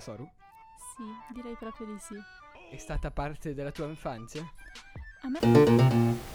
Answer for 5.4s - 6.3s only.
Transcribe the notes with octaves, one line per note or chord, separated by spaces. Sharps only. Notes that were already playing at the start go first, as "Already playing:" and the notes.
A#2
D3
A#2
C3
A#2